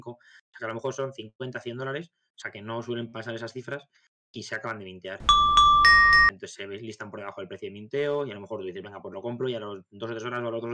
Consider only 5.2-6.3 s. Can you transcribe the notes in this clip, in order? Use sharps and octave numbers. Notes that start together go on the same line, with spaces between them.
D6
D6
A#6
A#6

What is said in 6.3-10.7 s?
Entonces se listan por debajo del precio de minteo y a lo mejor tú dices, venga, pues lo compro y a los dos o tres horas o a los dos